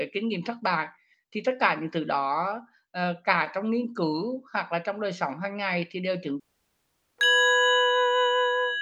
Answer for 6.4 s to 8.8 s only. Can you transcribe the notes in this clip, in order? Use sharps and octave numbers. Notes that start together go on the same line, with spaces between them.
B4 G#6 F#7